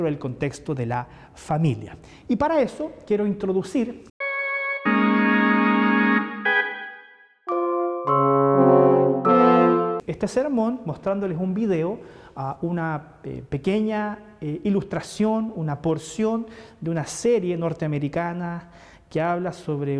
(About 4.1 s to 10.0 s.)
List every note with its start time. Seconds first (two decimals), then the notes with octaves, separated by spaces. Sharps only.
4.20 C#5
4.85 G#3 A#3 C#4 D#4
6.45 G#4 B4 G5 G#5
7.49 F4 C5 D6
8.07 C#3 C6 C#6 E6
8.54 F#3 C4
9.25 F3 B3 A4 D6 E6
9.54 F4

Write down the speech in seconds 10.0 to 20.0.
este sermón mostrándoles un video, a una eh, pequeña eh, ilustración, una porción de una serie norteamericana que habla sobre